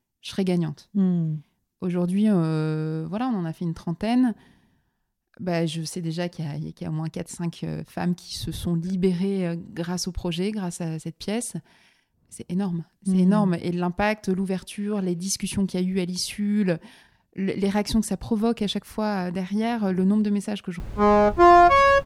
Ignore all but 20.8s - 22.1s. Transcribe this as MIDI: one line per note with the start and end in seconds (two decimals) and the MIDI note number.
20.98 21.28 56
21.39 21.67 65
21.70 21.98 73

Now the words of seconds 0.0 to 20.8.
je serais gagnante. Hmm. Aujourd'hui, euh, voilà, on en a fait une trentaine. Bah, je sais déjà qu'il y, a au moins 4-5 euh, femmes qui se sont libérées euh, grâce au projet, grâce à cette pièce. C'est énorme, c'est mhm. énorme. Et l'impact, l'ouverture, les discussions qu'il y a eu à l'issue, les réactions que ça provoque à chaque fois derrière, le nombre de messages que je